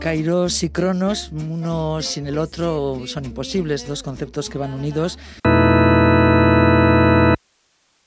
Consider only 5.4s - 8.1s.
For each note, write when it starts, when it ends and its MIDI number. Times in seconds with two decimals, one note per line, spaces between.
5.45 7.34 41
5.45 7.34 47
5.45 7.34 57
5.45 7.34 63
5.45 7.34 64
5.45 7.34 71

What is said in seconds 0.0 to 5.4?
Kairos y Cronos, uno sin el otro son imposibles, dos conceptos que van unidos.